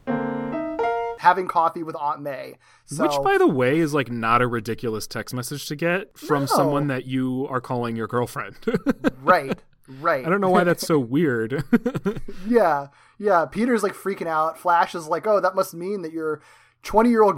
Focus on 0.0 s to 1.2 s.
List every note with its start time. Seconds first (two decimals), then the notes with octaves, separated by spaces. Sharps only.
0.07 D3 A#3 C4
0.52 D#4 E5
0.79 A#4 F5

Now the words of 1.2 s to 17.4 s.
having coffee with Aunt May. So, Which, by the way, is like not a ridiculous text message to get from No. someone that you are calling your girlfriend. right, right. I don't know why that's so weird. Yeah, yeah. Peter's like freaking out. Flash is like, "Oh, that must mean that your 20 year old